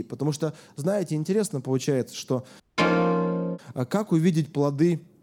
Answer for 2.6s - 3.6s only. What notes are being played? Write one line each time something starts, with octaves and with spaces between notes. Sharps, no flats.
F3 A#3 C#4 D#4 F4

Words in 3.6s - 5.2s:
э, как увидеть плоды,